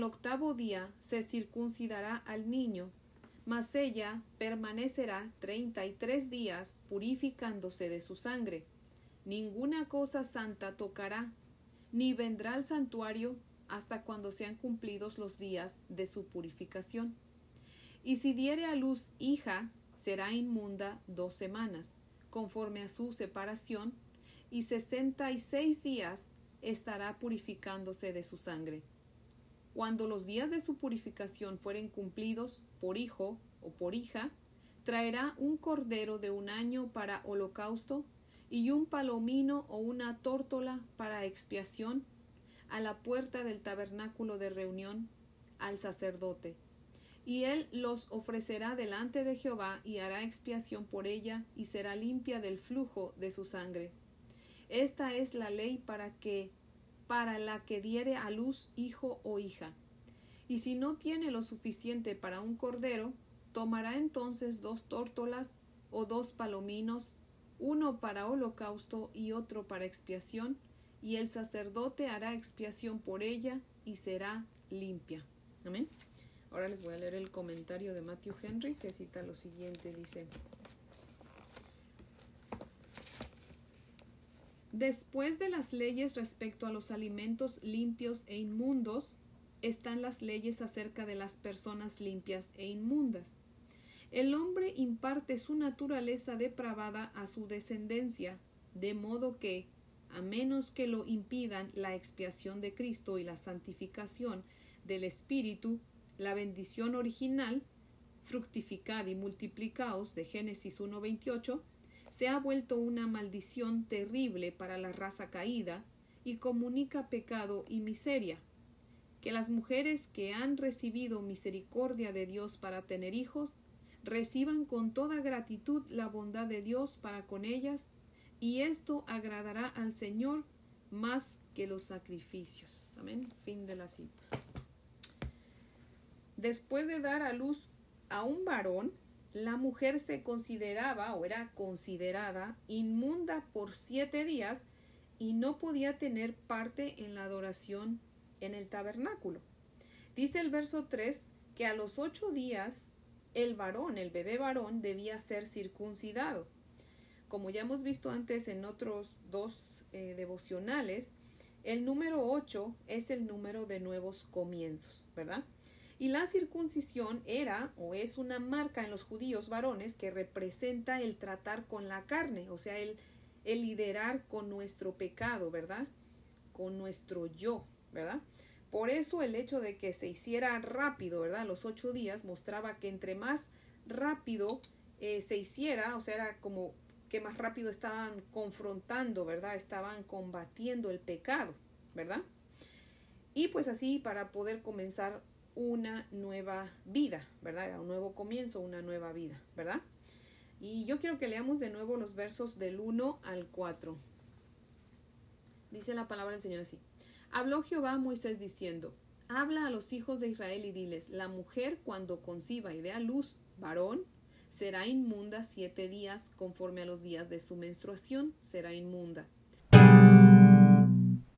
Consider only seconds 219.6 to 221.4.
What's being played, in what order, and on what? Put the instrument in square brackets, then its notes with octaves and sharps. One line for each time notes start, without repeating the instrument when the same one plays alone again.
[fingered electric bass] B2 F#3 [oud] D3 G3 G#4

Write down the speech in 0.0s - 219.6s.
octavo día se circuncidará al niño mas ella permanecerá treinta y tres días purificándose de su sangre. Ninguna cosa santa tocará, ni vendrá al santuario hasta cuando sean cumplidos los días de su purificación. Y si diere a luz hija, será inmunda dos semanas, conforme a su separación, y sesenta y seis días estará purificándose de su sangre. Cuando los días de su purificación fueren cumplidos por hijo o por hija, traerá un cordero de un año para holocausto y un palomino o una tórtola para expiación a la puerta del tabernáculo de reunión al sacerdote. Y él los ofrecerá delante de Jehová y hará expiación por ella y será limpia del flujo de su sangre. Esta es la ley para que para la que diere a luz hijo o hija. Y si no tiene lo suficiente para un cordero, tomará entonces dos tórtolas o dos palominos, uno para holocausto y otro para expiación, y el sacerdote hará expiación por ella y será limpia. Amén. Ahora les voy a leer el comentario de Matthew Henry que cita lo siguiente, dice, Después de las leyes respecto a los alimentos limpios e inmundos, están las leyes acerca de las personas limpias e inmundas. El hombre imparte su naturaleza depravada a su descendencia, de modo que, a menos que lo impidan la expiación de Cristo y la santificación del Espíritu, la bendición original, fructificad y multiplicaos de Génesis 1.28, se ha vuelto una maldición terrible para la raza caída y comunica pecado y miseria. Que las mujeres que han recibido misericordia de Dios para tener hijos reciban con toda gratitud la bondad de Dios para con ellas, y esto agradará al Señor más que los sacrificios. Amén. Fin de la cita. Después de dar a luz a un varón, la mujer se consideraba o era considerada inmunda por siete días y no podía tener parte en la adoración en el tabernáculo. Dice el verso 3 que a los ocho días el varón, el bebé varón, debía ser circuncidado. como ya hemos visto antes en otros dos eh, devocionales, el número 8 es el número de nuevos comienzos, ¿verdad? Y la circuncisión era o es una marca en los judíos varones que representa el tratar con la carne, o sea, el, el liderar con nuestro pecado, ¿verdad? Con nuestro yo, ¿verdad? Por eso el hecho de que se hiciera rápido, ¿verdad? Los ocho días mostraba que entre más rápido eh, se hiciera, o sea, era como que más rápido estaban confrontando, ¿verdad? Estaban combatiendo el pecado, ¿verdad? Y pues así para poder comenzar una nueva vida, ¿verdad? Un nuevo comienzo, una nueva vida, ¿verdad? Y yo quiero que leamos de nuevo los versos del 1 al 4. Dice la palabra del Señor así. Habló Jehová a Moisés diciendo, Habla a los hijos de Israel y diles, la mujer cuando conciba y dé a luz varón, será inmunda siete días conforme a los días de su menstruación, será inmunda.